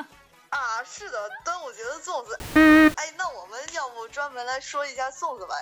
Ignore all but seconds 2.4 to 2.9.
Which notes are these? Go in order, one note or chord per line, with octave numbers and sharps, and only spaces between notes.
D#4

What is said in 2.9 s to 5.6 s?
哎，那我们要不专门来说一下粽子吧？